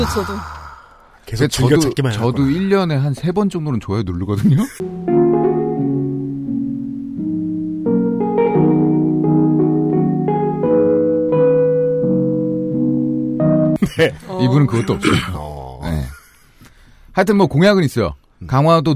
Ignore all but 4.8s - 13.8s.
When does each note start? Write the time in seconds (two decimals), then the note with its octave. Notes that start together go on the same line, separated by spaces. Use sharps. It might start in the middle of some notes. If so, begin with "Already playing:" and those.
Already playing: F2 F3 G#3 F#4
5.08 D#3 A#3 C#4 F4
5.33 G#4
5.44 F#4
5.77 C#3 G#3 C#4
6.47 B2 A#3 C#4
7.16 G#2 F3 G#3 D#4
7.85 B2 F#3 A#3 C#4 A#4
8.20 G#4
8.38 A#4
8.46 G#4
8.55 D#3 F#3 B3 D#4 F#4
9.24 D#3 F#3 B3 D#4 G#4
9.59 F#4
9.93 D#3 F#3 A#3 C#4 F#4
10.28 G#4
10.63 G#2 F3 A#3 D#4 B4
11.32 D#3 G#3 C#4 B4
12.02 C#3 F#3 A#3 D#4
12.71 C#3 G#3 B3 D#4
13.40 F2 D#3 F#3 B3 D#4 D#5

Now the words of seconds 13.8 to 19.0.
네. 이분은 그것도 없어요. 어. 네. 하여튼 뭐 공약은 있어요. 강화도